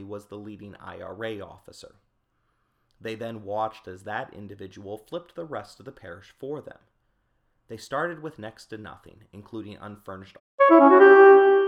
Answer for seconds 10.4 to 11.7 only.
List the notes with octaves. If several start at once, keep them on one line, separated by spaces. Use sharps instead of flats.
C#5
E4
C#4
F#4
G4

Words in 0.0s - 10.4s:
was the leading IRA officer. They then watched as that individual flipped the rest of the parish for them. They started with next to nothing, including unfurnished